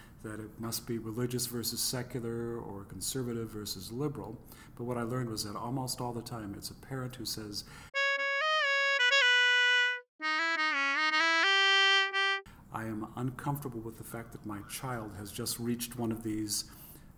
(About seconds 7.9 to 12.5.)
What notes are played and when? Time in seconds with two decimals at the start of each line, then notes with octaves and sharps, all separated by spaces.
7.95 C#5
8.18 C#5
8.41 D#5
8.64 C#5
8.99 B4
9.11 C#5
9.21 B4
10.22 D#4
10.39 E4
10.57 D#4
10.74 C#4
10.97 D#4
11.11 D#4
11.20 E4
11.44 G4
12.14 G4